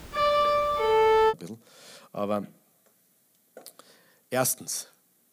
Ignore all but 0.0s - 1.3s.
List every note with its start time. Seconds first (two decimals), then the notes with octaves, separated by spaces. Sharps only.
0.14 D5
0.78 A4